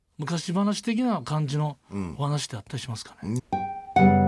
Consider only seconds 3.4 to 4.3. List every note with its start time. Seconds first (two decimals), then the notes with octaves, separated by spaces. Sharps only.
3.52 G5
3.96 F#2 C#3 G3 B3 F#5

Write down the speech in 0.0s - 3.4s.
昔話的な感じのお話ってあったりしますかね。